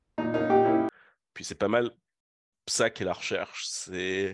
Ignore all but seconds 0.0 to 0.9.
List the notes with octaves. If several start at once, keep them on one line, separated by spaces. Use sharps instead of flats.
A#2 D#4
A#3 C#4 D#4
A#2 G4
A#3 C#4 E4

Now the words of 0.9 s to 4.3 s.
Puis c'est pas mal ça qu'est la recherche.